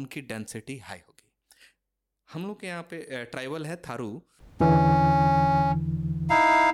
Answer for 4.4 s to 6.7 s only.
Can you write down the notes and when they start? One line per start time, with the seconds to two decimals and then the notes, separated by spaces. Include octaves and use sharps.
4.60 E2 D3 E3 C#4
6.30 D#4 E4 F5